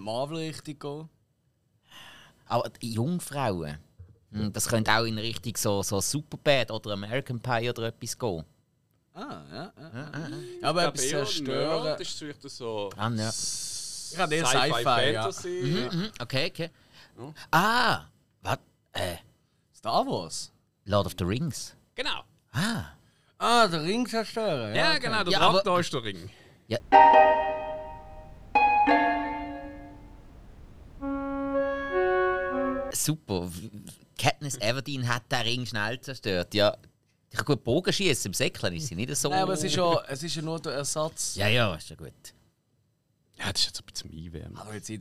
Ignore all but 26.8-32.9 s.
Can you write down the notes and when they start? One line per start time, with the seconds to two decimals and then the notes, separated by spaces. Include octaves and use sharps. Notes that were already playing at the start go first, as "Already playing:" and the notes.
26.92 G4 D#5 A5 A#5
27.13 D#5
28.55 G#5
28.87 D4 C#5 F5
31.02 C#4
31.54 C#5
31.92 F#4
32.50 C4